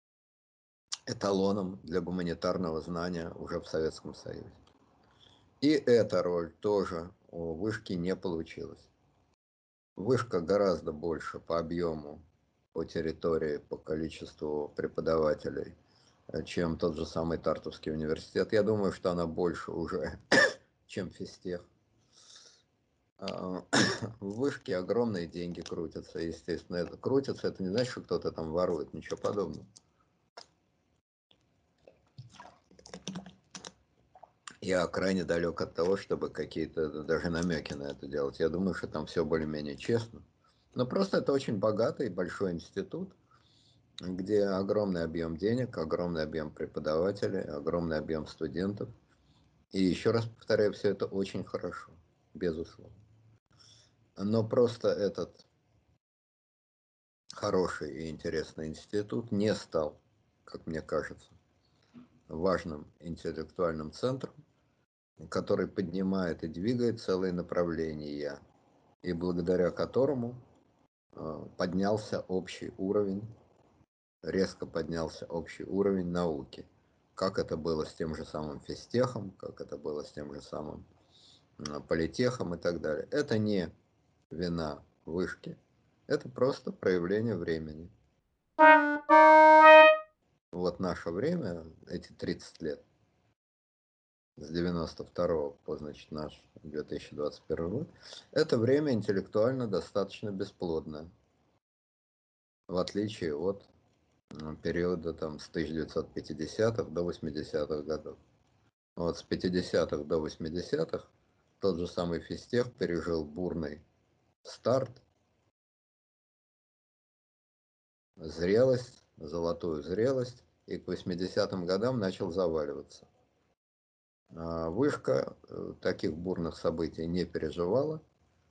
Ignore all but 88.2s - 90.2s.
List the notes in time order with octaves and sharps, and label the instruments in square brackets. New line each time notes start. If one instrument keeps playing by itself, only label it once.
[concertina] D4 [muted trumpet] D#4
[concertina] D#4 [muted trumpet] D5
[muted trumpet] D#5